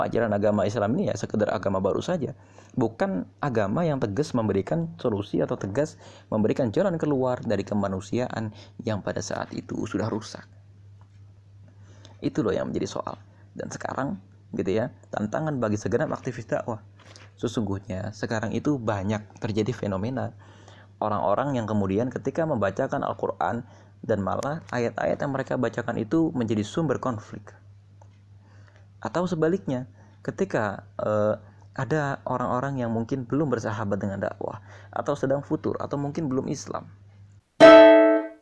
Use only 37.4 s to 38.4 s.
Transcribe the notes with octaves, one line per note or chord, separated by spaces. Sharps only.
D#4 A4 C#5 E5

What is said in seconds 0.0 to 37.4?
ajaran agama Islam ini ya sekedar agama baru saja. Bukan agama yang tegas memberikan solusi atau tegas memberikan jalan keluar dari kemanusiaan yang pada saat itu sudah rusak. Itu loh yang menjadi soal. Dan sekarang gitu ya tantangan bagi segenap aktivis dakwah. Sesungguhnya sekarang itu banyak terjadi fenomena orang-orang yang kemudian ketika membacakan Al-Quran dan malah ayat-ayat yang mereka bacakan itu menjadi sumber konflik. Atau sebaliknya, ketika uh, ada orang-orang yang mungkin belum bersahabat dengan dakwah atau sedang futur atau mungkin belum Islam.